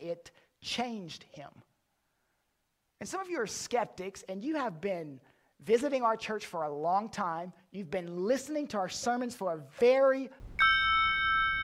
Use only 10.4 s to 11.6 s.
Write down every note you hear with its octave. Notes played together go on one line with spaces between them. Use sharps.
E6 G6 C#7